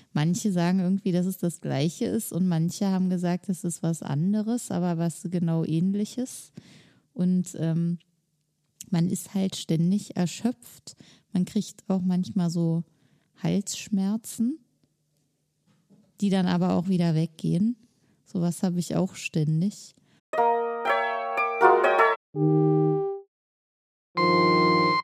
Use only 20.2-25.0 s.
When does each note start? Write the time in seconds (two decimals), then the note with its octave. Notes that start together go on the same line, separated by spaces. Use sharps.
20.33 A#3 D#5
20.85 C#5 E5 G5
21.37 D6
21.61 G#3 F4 F#4 A#4
21.84 C#5 D#5 G5
21.98 A4 C#5 E5
22.36 D#3 G4
24.17 G2 D#3 F3 C6